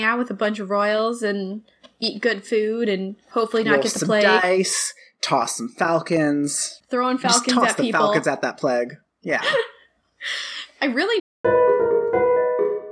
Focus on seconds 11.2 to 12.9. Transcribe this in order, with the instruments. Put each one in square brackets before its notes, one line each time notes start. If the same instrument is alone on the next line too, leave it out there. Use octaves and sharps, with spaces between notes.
[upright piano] B4 [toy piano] D#5
[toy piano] G#4
[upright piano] A#4
[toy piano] G#4
[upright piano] B4 [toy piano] F#5
[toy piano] D#5
G#4